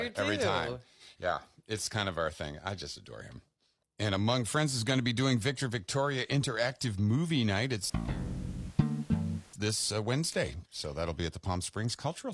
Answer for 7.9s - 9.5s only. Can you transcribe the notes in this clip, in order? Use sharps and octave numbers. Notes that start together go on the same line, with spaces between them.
A1
F1 B1 E2 G2
D3 A3 A#3
F#2 E3 A3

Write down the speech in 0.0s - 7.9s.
you every time. Yeah, it's kind of our thing. I just adore him. And Among Friends is going to be doing Victor Victoria Interactive Movie Night. It's